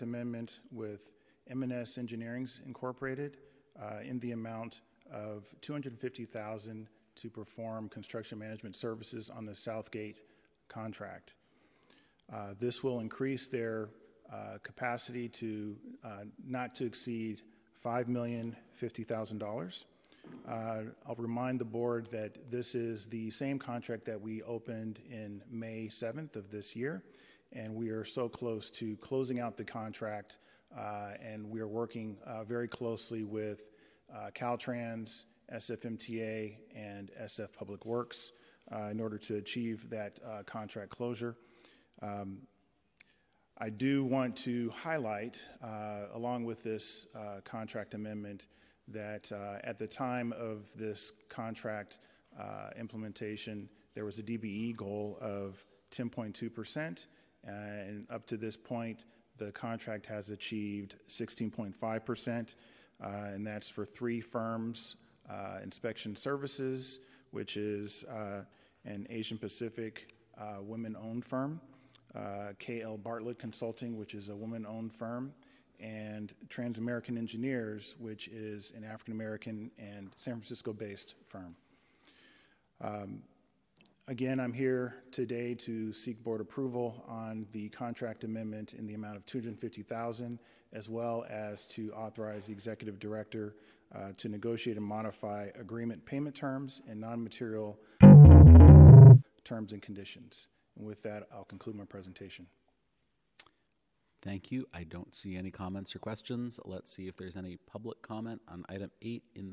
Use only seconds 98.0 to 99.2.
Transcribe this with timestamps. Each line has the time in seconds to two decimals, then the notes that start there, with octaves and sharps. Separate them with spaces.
98.03 D3 G3
98.25 E2
98.31 D4
98.46 E2
98.55 C4
98.60 D4
98.67 D3
98.88 B2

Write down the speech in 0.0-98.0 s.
amendment with M&S Engineering's Incorporated uh, in the amount of 250,000 to perform construction management services on the Southgate contract. Uh, This will increase their uh, capacity to uh, not to exceed $5,050,000. Uh, I'll remind the board that this is the same contract that we opened in May 7th of this year, and we are so close to closing out the contract, uh, and we are working uh, very closely with uh, Caltrans, SFMTA, and SF Public Works in order to achieve that contract closure. Um, I do want to highlight, uh, along with this uh, contract amendment, that uh, at the time of this contract implementation, there was a DBE goal of 10.2%, and up to this point, the contract has achieved 16.5%, uh, and that's for three firms uh, Inspection Services, which is uh, an Asian Pacific uh, women owned firm uh, KL Bartlett Consulting, which is a woman owned firm, and Trans American Engineers, which is an African American and San Francisco based firm. Um, again, I'm here today to seek board approval on the contract amendment in the amount of 250,000, as well as to authorize the executive director uh, to negotiate and modify agreement payment terms and non-material